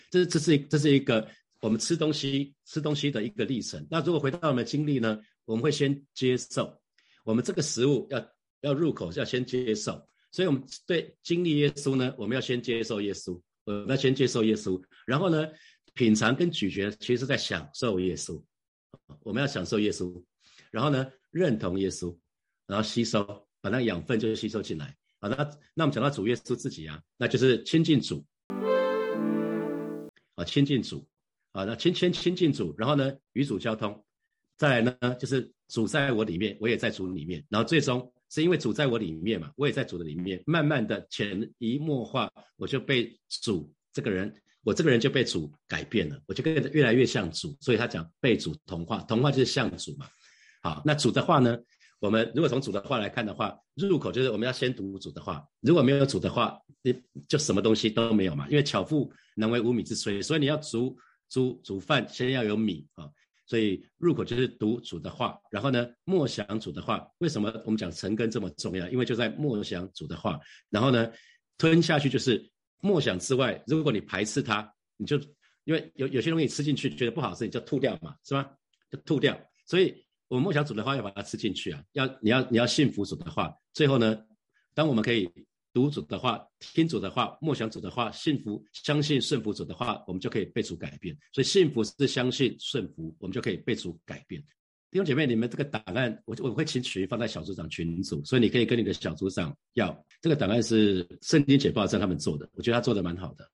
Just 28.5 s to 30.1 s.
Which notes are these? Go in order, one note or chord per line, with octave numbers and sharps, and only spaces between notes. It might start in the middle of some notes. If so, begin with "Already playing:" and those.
Already playing: G3 B3 D4
A4 C5
E3 A3 D4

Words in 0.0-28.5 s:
这这是这是一个我们吃东西吃东西的一个历程。那如果回到我们的经历呢，我们会先接受我们这个食物要要入口要先接受，所以我们对经历耶稣呢，我们要先接受耶稣，我们要先接受耶稣，然后呢品尝跟咀嚼，其实在享受耶稣。我们要享受耶稣，然后呢，认同耶稣，然后吸收，把那养分就吸收进来。啊，那那我们讲到主耶稣自己啊，那就是亲近主，